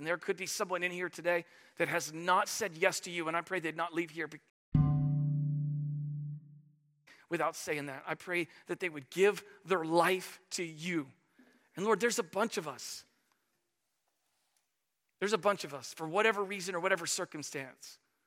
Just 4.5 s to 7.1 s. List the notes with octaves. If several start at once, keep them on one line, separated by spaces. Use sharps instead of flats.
D3 F3 C4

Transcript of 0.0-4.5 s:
And there could be someone in here today that has not said yes to you, and I pray they'd not leave here